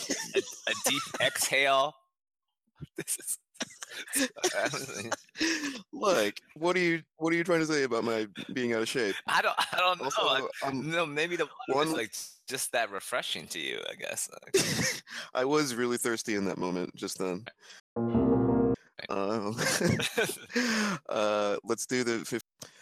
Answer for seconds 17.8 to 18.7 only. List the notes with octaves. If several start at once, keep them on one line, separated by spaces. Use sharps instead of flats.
A#2
C2
A#2
A#3